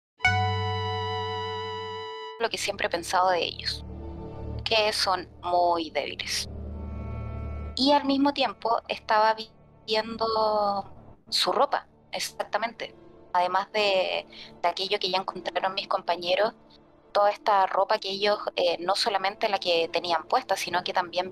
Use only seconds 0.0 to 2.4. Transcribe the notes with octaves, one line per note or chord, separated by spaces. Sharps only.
G2 F#3 A4 F#5 B5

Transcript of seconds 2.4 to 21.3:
lo que siempre he pensado de ellos, que son muy débiles. Y al mismo tiempo estaba vi- viendo su ropa, exactamente. Además de, de aquello que ya encontraron mis compañeros, toda esta ropa que ellos, eh, no solamente la que tenían puesta, sino que también